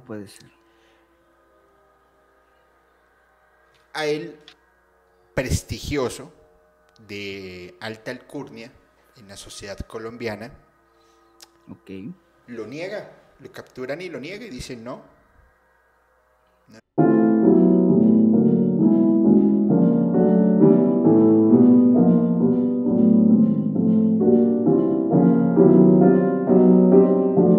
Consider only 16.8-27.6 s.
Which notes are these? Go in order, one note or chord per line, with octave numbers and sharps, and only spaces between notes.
E3 A3 C4 F4
F#3 B3 E4 G4
A2 E3 G3 B3
D3 F#3 A#3
E3 G#3 B3 E4
E3 G#3 C#4 F#4
C#3 F3 A#3 D4
F#3 A3 D4 F#4
E3 G3 B3 E4 G4
A2 E3 A3
B2 G3 B3
F3 A#3 D#4
B2 G3 B3
A2 F#3 B3 D4
D#3 G#3 C4
A2 F3 A3 C4
A#2 G3 A#3 D4 F#4
E3 G3 C4 F4
C#3 F3 A#3
D#3 F#3 B3 E4 G4
G3 C4 F4
F#3 B3 D#4 G4
G3 C4 D#4 G4
F3 A3 D4 F#4